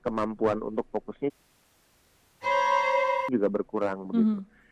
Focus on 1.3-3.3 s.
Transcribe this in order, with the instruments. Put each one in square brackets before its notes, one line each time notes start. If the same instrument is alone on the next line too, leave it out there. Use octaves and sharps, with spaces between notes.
[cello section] C5 [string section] C#5 A#5 [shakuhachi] B5